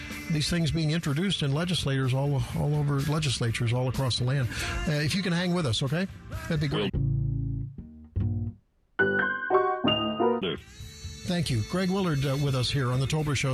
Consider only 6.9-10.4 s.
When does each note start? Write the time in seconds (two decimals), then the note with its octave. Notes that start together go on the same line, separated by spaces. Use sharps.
6.94 A1 C#3
7.78 D#2
8.16 A#1 G2
8.99 G1 G4 F#6
9.19 C6 G6
9.50 F#4 G4 D#5 C6 C#6
9.84 D2 A2 D#5 D#6 F7
10.19 A#3 F4 F#4 A#4 B4